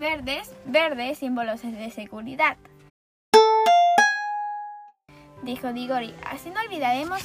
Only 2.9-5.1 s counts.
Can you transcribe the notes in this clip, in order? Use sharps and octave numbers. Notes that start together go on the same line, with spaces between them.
A4
F5
G#5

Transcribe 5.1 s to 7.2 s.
dijo Digori, así no olvidaremos